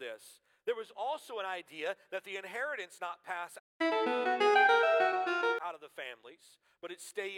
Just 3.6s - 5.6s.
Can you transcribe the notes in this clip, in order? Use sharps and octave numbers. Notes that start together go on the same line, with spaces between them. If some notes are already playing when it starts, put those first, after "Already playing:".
E4
A4
B3
F#4
G#4
G5
A#4
E5
F#4
F#4
F4
A#4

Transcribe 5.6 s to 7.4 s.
out of the families, but it stay